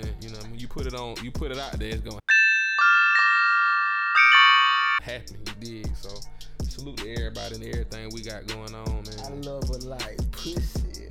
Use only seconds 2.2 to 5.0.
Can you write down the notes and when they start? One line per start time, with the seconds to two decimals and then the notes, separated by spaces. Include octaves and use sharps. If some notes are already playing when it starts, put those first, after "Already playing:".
2.29 G6 A6 E7
2.79 D6 F6
3.15 D6 A#6
4.15 D#6 G6 C#7 D7
4.32 C#6 A6 F#7